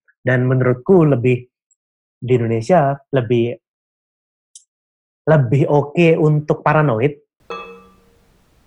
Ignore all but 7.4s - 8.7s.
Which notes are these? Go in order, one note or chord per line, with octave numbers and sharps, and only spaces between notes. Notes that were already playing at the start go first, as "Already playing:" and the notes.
A#4 D6